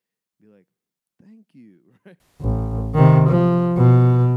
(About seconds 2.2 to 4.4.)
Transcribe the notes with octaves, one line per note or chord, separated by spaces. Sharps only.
A1
C3 D#3
F3
B2